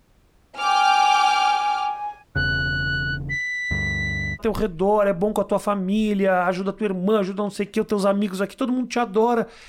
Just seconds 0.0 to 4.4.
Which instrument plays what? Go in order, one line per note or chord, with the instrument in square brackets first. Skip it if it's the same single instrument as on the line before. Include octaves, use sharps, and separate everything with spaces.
[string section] G5 D6 F6 [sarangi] G#5
[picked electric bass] E1 E2 C#3 [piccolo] F#6
[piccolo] B6
[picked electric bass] D2 G2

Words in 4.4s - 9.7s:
teu redor, é bom com a tua família, ajuda a tua irmã, ajuda não sei o que, os teus amigos aqui, todo mundo te adora.